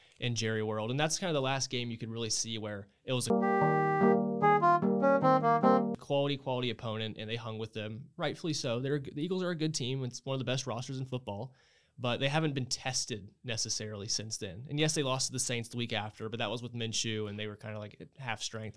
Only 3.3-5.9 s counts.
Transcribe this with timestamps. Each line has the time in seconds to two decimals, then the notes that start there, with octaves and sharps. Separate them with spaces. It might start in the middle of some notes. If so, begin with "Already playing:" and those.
Already playing: G3 A#3
3.42 G4
3.61 D#3
4.01 G3 A#3
4.42 D#3 G#4
4.61 F4
4.82 G3 A#3
5.02 C#4
5.22 D#3 C4
5.42 A#3
5.63 G3 A#3 C4